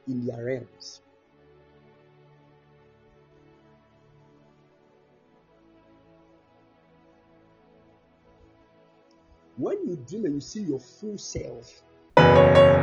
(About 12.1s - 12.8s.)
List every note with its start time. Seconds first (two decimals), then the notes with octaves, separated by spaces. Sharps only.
12.17 F#1 E2 B2 B3 B4
12.36 C#5
12.55 C#5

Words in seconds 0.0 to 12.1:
in their realms. When you dream and you see your full self,